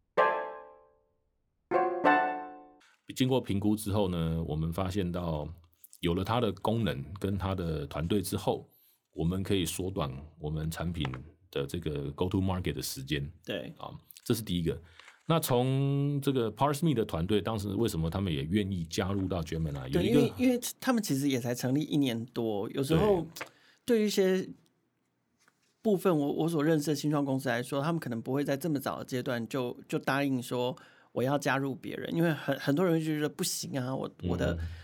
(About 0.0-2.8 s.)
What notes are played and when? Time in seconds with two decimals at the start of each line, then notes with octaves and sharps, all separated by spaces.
0.17 A4 C5 D5 E5 G#5
1.71 F4 F#4 C5 C#5
2.04 D4 A4 C5 E5 F#5 A5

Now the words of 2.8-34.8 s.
经过评估之后呢，我们发现到有了它的功能跟它的团队之后，我们可以缩短我们产品 的这个 Go to Market 的时间。对啊，这是第一个。那从这个 Parsme 的团队，当时为什么他们也愿意加入到 Gemini？对，因为因为他们其实也才成立一年多，有时候对于一些部分我我所认识的新创公司来说，他们可能不会在这么早的阶段就就答应说我要加入别人，因为很很多人就觉得不行啊，我我的、嗯、